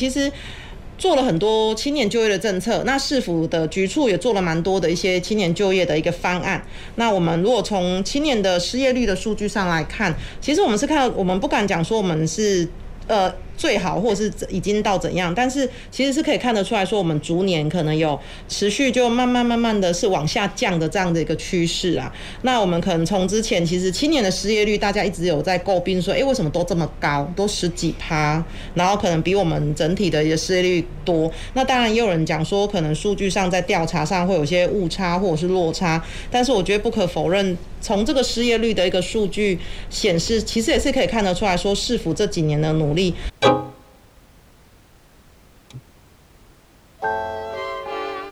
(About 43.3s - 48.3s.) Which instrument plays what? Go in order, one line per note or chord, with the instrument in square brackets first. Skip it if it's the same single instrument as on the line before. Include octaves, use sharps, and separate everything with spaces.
[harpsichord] C4 D#4 G#4 B4 C#5 G5
[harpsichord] F2 A2 A3 [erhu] E5 [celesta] G5 A5 G6
[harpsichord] A2 [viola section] G4 C6
[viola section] D4 F4 A4 [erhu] G4 [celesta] G#5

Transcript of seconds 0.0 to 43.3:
其实做了很多青年就业的政策，那市府的局处也做了蛮多的一些青年就业的一个方案。那我们如果从青年的失业率的数据上来看，其实我们是看，我们不敢讲说我们是呃。最好，或者是已经到怎样，但是其实是可以看得出来说，我们逐年可能有持续就慢慢慢慢的是往下降的这样的一个趋势啊。那我们可能从之前其实青年的失业率，大家一直有在诟病说，诶，为什么都这么高，都十几趴，然后可能比我们整体的一个失业率多。那当然也有人讲说，可能数据上在调查上会有些误差或者是落差，但是我觉得不可否认，从这个失业率的一个数据显示，其实也是可以看得出来说，市府这几年的努力。